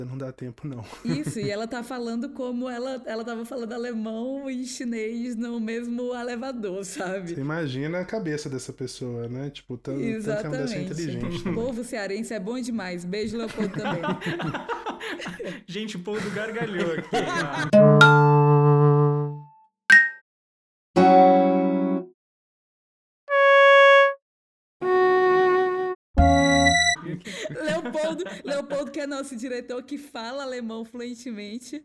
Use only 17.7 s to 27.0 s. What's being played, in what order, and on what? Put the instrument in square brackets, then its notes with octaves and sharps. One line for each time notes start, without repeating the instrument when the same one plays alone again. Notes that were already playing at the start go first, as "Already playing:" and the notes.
[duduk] D3 [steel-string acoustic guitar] G#3
[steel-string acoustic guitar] A5 [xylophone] F6
[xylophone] G6 A#6
[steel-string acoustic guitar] F#3 G3 C#4 E4 F#4
[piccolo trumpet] C#5
[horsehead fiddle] F#4
[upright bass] E2 [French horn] C#4 [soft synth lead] F5 [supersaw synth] B6